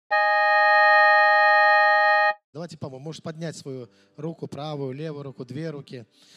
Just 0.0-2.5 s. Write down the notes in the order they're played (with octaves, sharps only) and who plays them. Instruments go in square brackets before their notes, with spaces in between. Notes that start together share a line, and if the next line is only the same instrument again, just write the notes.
[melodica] D#5 G#5